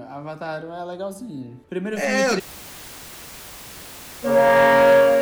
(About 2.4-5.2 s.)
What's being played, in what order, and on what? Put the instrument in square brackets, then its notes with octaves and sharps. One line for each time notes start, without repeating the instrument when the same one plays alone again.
[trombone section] C#3 A#3 [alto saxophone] C#5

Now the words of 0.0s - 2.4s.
Avatar é legalzinho. Primeiro filme É, o 3D.